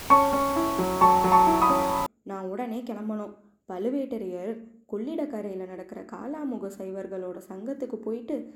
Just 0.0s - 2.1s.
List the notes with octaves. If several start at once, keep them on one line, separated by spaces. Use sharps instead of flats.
C#4 A5 C#6
C#4
E4
F#3
F#3 A5 C#6
F#3
A5 C#6
E4
B5 D#6
C#4